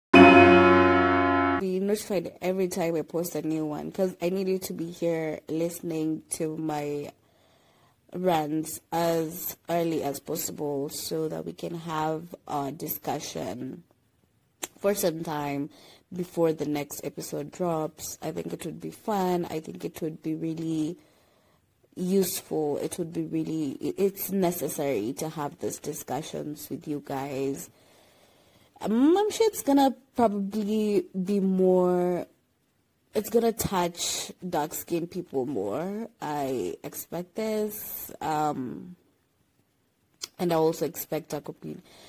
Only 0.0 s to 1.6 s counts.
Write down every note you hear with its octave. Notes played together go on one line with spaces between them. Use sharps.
F#2 F#3 F4 D#7 F#7